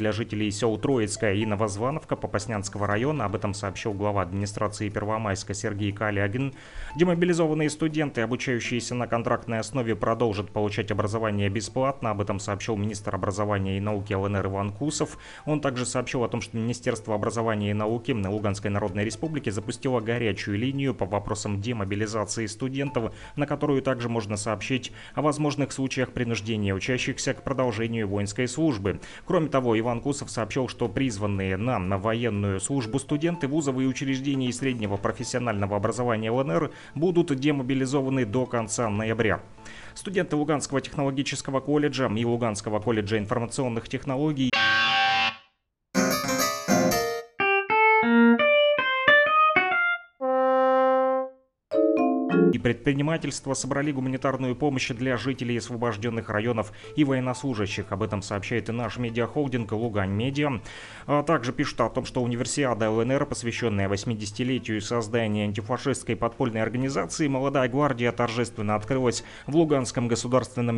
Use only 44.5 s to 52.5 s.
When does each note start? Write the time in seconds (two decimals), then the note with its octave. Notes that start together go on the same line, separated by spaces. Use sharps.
44.54 C#5 G5
45.95 C3 F#3 G#3 A3
46.11 C#5 D5 D#6
46.24 C#3 C4
46.39 G#4 C#5 D5 E5 B5 D#6
46.68 B1 F2 G#2 A3 F5
46.91 A4 A#4 D#5 F5 A5
47.40 G4
47.70 A4
48.03 A#3
48.39 D5
48.79 C5
49.08 D5
49.26 D#5
49.56 F#4
49.71 F5
50.22 C4
51.71 D#4 E4 A4 C#5 D#5
51.97 C4 F5
52.30 F3 G3 C#4 F4 G#4 A4